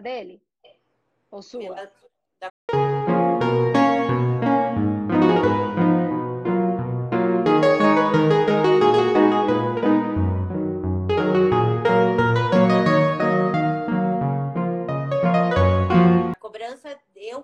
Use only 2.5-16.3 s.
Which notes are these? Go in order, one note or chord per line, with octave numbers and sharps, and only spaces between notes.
A#4
C#3 G#4
F3 A#3 C#4 F4
B2 A#4
A#3 C#4 C#5
B2
A#3 C#4
G#2
F3 B3 D#4
F#4
G#4
A#4
G#2 B4
F3 B3 D#4
B2
F#3 A#3 F4
B2
F#3 A#3 F4
D#3 G#4
C#5
G#3 D#4 C#5
B4
D#3 A#4
G#4
G#3 D#4 A#4
F#4
A#2 G#4
G#4
F#4
G#3 B3 D#4 F#4
G#4
A#2 B4
A#4
G#3 B3 D#4 B4
F#2
D#3 F#3
F#2
G#4
D#3 F#3 A#4
F#4
A#2 G#4
F#3 A#3 A#4
A#2 A#4
B4
F#3 A#3 C#5
D#5
D#3 C#5
F#3 A#3 D#5
D#3 F5
F#3 A#3
C#3
F3 A#3 F4
C#3 D#5
C#5
F3 A#3 F4
D#5
B4
F#2 C#5
F3 A#3 F4 F#4